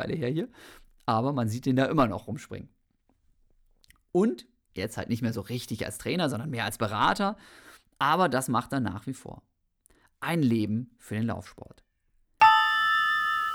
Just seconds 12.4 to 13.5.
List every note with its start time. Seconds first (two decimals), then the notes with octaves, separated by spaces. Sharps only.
12.41 A5 D#6 E6 A6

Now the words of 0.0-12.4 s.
Weile her hier. Aber man sieht ihn da immer noch rumspringen. Und jetzt halt nicht mehr so richtig als Trainer, sondern mehr als Berater. Aber das macht er nach wie vor. Ein Leben für den Laufsport.